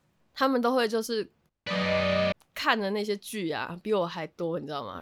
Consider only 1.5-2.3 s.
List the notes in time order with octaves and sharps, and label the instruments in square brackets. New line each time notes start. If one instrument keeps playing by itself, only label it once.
[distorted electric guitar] F#2 B4 [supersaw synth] D5 D#5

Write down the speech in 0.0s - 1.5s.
他们都会就是